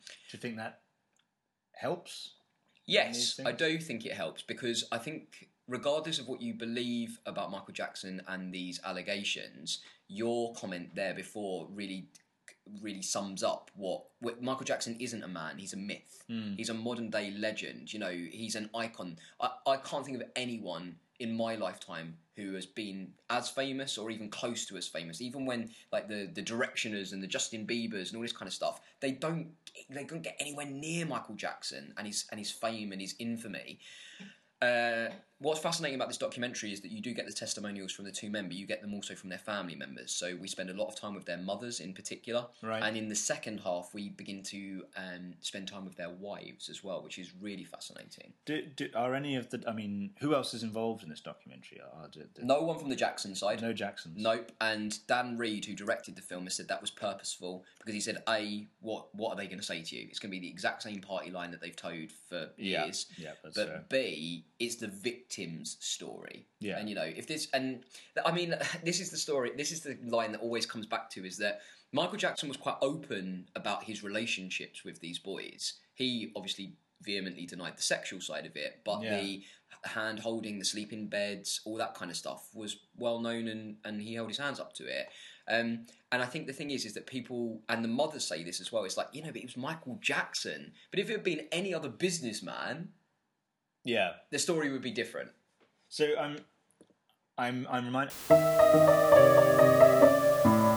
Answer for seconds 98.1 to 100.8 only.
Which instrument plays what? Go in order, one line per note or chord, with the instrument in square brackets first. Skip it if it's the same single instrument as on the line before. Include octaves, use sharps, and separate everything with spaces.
[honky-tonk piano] D#3 E5
D#5
D#3
D5
D5
C3 C#5
D5
C3 D#5
E5
C#4 D5
A2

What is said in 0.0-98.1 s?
Do you think that helps? Yes, I do think it helps because I think, regardless of what you believe about Michael Jackson and these allegations, your comment there before really, really sums up what, what Michael Jackson isn't a man; he's a myth. Hmm. He's a modern day legend. You know, he's an icon. I, I can't think of anyone in my lifetime who has been as famous or even close to as famous. Even when like the the Directioners and the Justin Biebers and all this kind of stuff, they don't they don't get anywhere near Michael Jackson and his and his fame and his infamy. Uh, what's fascinating about this documentary is that you do get the testimonials from the two men, but you get them also from their family members. So we spend a lot of time with their mothers in particular, Right. and in the second half we begin to um, spend time with their wives as well, which is really fascinating. Do, do, are any of the? I mean, who else is involved in this documentary? Are, do, No one from the Jackson side. no Jacksons. Nope. And Dan Reed, who directed the film, has said that was purposeful because he said, "A, what what are they going to say to you? It's going to be the exact same party line that they've told for years. Yeah, that's but. B, it's the victim's story. Yeah. And you know, if this and I mean, this is the story. This is the line that always comes back to is that Michael Jackson was quite open about his relationships with these boys. He obviously vehemently denied the sexual side of it, but Yeah. the hand holding, the sleeping beds, all that kind of stuff was well known, and, and he held his hands up to it. Um, and I think the thing is, is that people and the mothers say this as well. It's like you know, but it was Michael Jackson. But if it had been any other businessman, Yeah. the story would be different. So I'm, I'm, I'm remind.